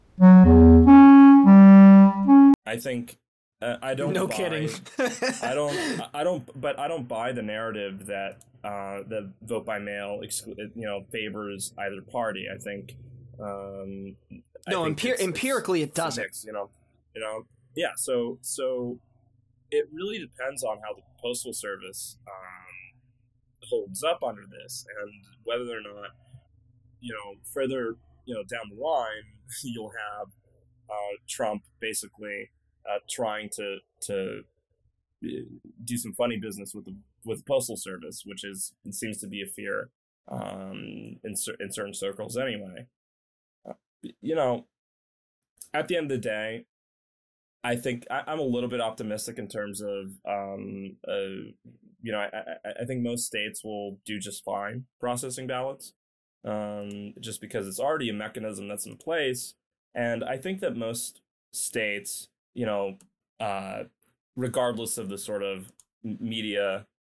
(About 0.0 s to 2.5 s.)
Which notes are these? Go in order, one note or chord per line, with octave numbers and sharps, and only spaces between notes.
F#3
E2
C#4
G3
C#4